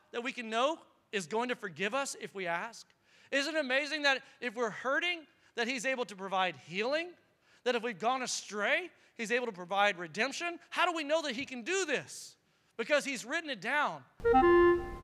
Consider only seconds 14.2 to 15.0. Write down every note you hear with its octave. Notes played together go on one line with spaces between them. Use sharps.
A#4
C4
F4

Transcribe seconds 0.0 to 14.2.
that we can know is going to forgive us if we ask? Isn't it amazing that if we're hurting, that he's able to provide healing? That if we've gone astray, He's able to provide redemption. How do we know that He can do this? Because He's written it down